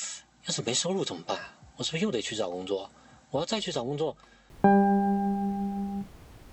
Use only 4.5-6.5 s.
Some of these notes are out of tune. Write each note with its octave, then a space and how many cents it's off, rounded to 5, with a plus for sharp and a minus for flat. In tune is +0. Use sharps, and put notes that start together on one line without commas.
G3 +20 G5 +30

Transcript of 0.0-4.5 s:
要是没收入怎么办？我是不是又得去找工作？我要再去找工作，